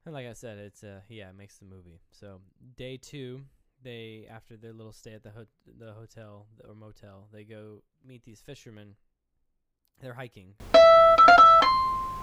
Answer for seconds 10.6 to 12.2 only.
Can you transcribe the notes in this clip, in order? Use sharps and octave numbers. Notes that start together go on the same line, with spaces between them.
E5
E5
F5
E5
C6